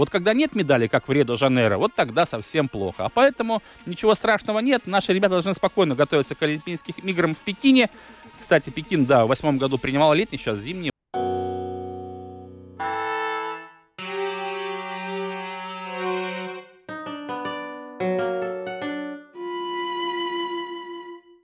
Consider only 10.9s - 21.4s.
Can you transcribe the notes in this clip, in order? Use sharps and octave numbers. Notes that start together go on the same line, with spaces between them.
F#2 B2 F#5
E3 A4 G5
F#3 G4
F#4 C5 D7
D#4
D4
B3
D5
F#3
A#3
A4
F#5
D4
F4 B5